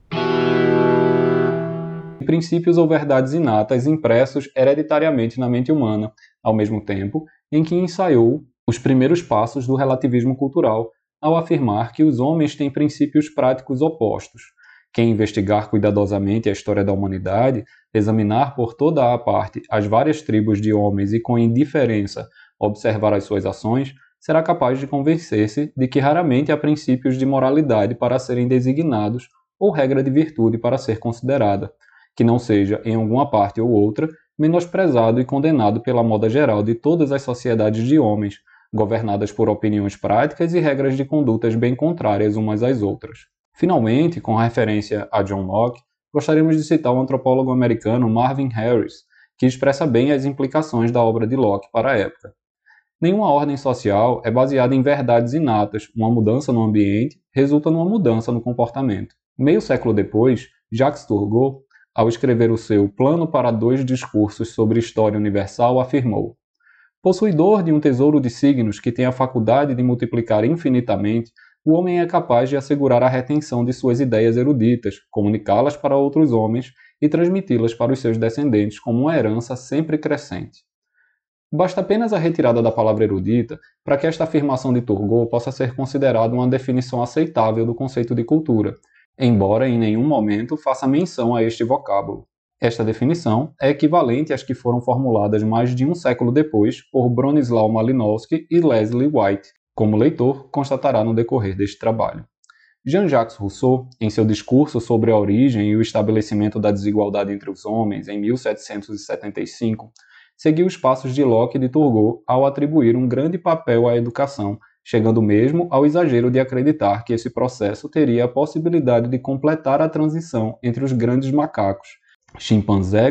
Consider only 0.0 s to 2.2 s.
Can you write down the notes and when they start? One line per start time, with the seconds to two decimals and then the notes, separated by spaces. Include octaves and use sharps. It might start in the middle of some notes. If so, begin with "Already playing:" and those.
0.13 B2 E3 E4 G4 E5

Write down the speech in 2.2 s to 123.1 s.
princípios ou verdades inatas impressos hereditariamente na mente humana, ao mesmo tempo em que ensaiou os primeiros passos do relativismo cultural, ao afirmar que os homens têm princípios práticos opostos, quem investigar cuidadosamente a história da humanidade, examinar por toda a parte as várias tribos de homens e com indiferença observar as suas ações, será capaz de convencer-se de que raramente há princípios de moralidade para serem designados ou regra de virtude para ser considerada, que não seja, em alguma parte ou outra, menosprezado e condenado pela moda geral de todas as sociedades de homens, governadas por opiniões práticas e regras de condutas bem contrárias umas às outras. Finalmente, com referência a John Locke, gostaríamos de citar o antropólogo americano Marvin Harris, que expressa bem as implicações da obra de Locke para a época. Nenhuma ordem social é baseada em verdades inatas. Uma mudança no ambiente resulta numa mudança no comportamento. Meio século depois, Jacques Turgot, ao escrever o seu Plano para dois discursos sobre história universal, afirmou: Possuidor de um tesouro de signos que tem a faculdade de multiplicar infinitamente, o homem é capaz de assegurar a retenção de suas ideias eruditas, comunicá-las para outros homens e transmiti-las para os seus descendentes como uma herança sempre crescente. Basta apenas a retirada da palavra erudita para que esta afirmação de Turgot possa ser considerada uma definição aceitável do conceito de cultura, embora em nenhum momento faça menção a este vocábulo. Esta definição é equivalente às que foram formuladas mais de um século depois por Bronislaw Malinowski e Leslie White, como leitor constatará no decorrer deste trabalho. Jean-Jacques Rousseau, em seu discurso sobre a origem e o estabelecimento da desigualdade entre os homens, em 1775, seguiu os passos de Locke e de Turgot ao atribuir um grande papel à educação, chegando mesmo ao exagero de acreditar que esse processo teria a possibilidade de completar a transição entre os grandes macacos, chimpanzé,